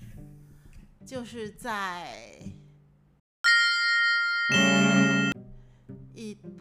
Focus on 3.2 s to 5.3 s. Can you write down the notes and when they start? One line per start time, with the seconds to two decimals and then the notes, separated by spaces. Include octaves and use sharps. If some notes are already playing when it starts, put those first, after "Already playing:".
3.44 F6 A#6 C7
4.52 C#3 G3 A3 E7 G7